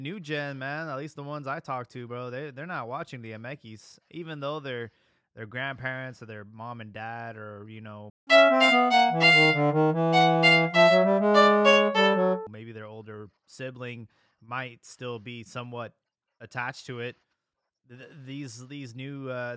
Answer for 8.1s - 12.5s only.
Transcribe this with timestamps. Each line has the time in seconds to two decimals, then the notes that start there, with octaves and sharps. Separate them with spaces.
8.30 C#4 E5
8.50 C4
8.60 F5
8.70 B3
8.91 A#3 F#5
9.11 E3
9.20 F5
9.32 D#3
9.52 D3
9.72 D#3
9.92 E3
10.13 F#5
10.43 F5
10.73 F3 E5
10.88 F#3
11.04 G3
11.19 G#3
11.34 D5
11.65 C#5
11.95 G3 A4
12.15 F#3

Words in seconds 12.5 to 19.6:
maybe their older sibling might still be somewhat attached to it th- these these new uh